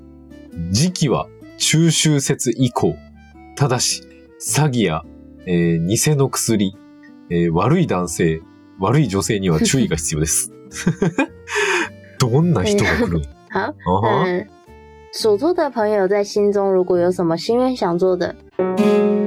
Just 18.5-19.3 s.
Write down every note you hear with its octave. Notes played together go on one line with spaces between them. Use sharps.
F#3
G#3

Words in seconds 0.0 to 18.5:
時期は中秋節以降。ただし、詐欺や、えー偽の薬、えー悪い男性、悪い女性には注意が必要です。どんな人が来る 好，嗯，属兔的朋友在心中如果有什么心愿想做的，